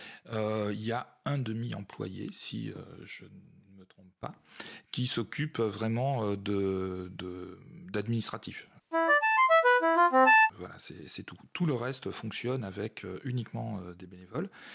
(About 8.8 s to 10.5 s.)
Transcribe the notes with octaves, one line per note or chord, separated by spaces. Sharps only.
E4
D5
A5
C6
E5
B4
E4
F4
C4
A5